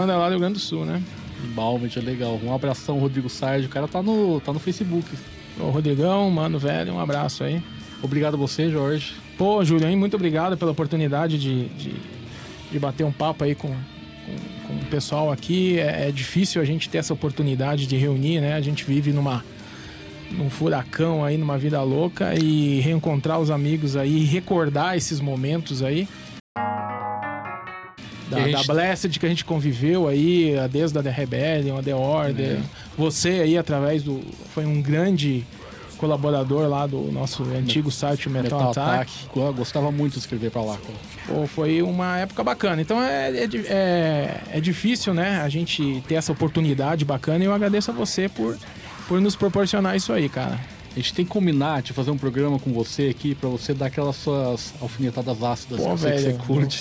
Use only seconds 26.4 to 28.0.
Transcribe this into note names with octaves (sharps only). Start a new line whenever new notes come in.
G#2 A#3
F#3
B3
G#2
D3 D4
F#3 F4
F#3 F#4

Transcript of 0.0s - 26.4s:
banda lá do Rio Grande do Sul, né? Balmet é legal. Um abração, Rodrigo Sardi. O cara tá no, tá no Facebook. Ô, Rodrigão, mano velho, um abraço aí. Obrigado a você, Jorge. Pô, Julião, muito obrigado pela oportunidade de, de, de bater um papo aí com, com, com o pessoal aqui. É, é, difícil a gente ter essa oportunidade de reunir, né? A gente vive numa num furacão aí, numa vida louca e reencontrar os amigos aí, recordar esses momentos aí